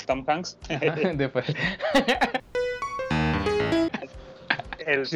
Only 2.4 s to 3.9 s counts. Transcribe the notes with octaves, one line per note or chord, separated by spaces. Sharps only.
B4
C#6
C5
D#2
G2
G#4
A1
E4